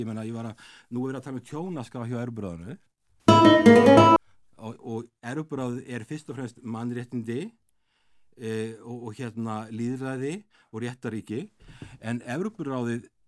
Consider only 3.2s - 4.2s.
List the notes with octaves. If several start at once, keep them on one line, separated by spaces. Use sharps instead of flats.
E4
D#4
A#3
B3
C#4
E4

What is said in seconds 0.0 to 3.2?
Ég menna, ég var að, nú er að tala um tjónaskra hjá Erbráðinu